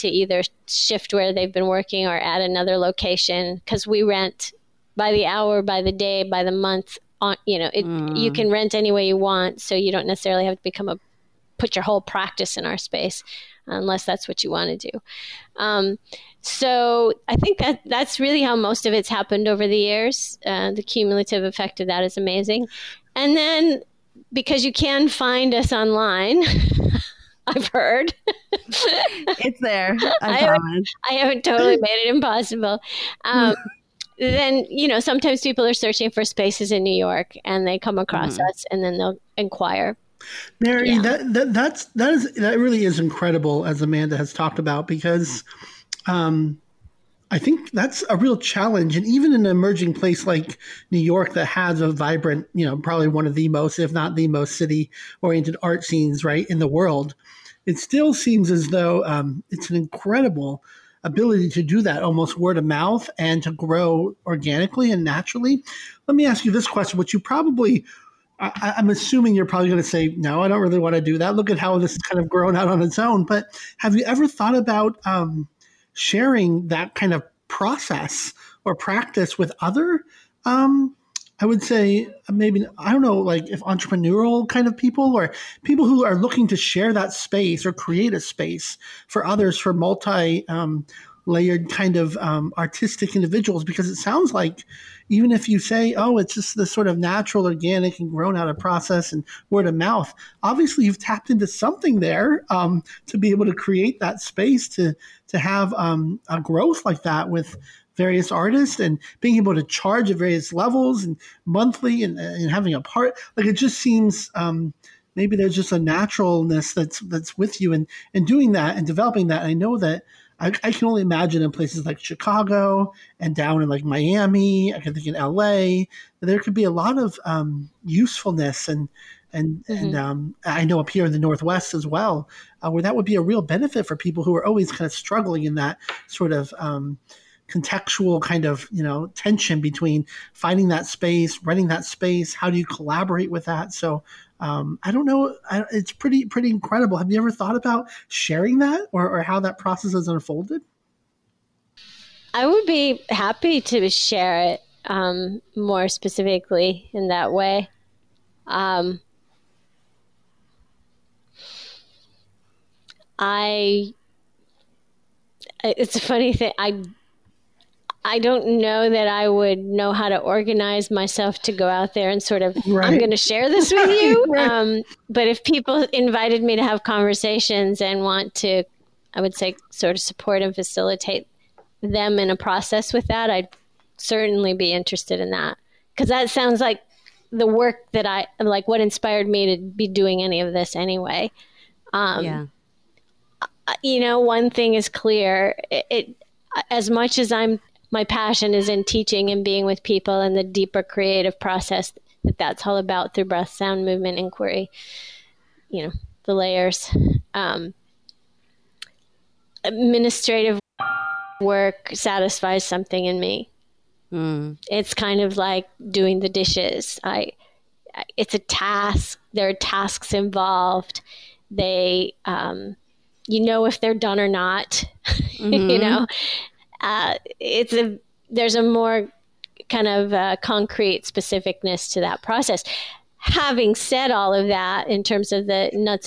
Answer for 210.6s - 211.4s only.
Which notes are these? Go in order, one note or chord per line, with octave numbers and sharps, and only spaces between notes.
G5 D6 D#6 F6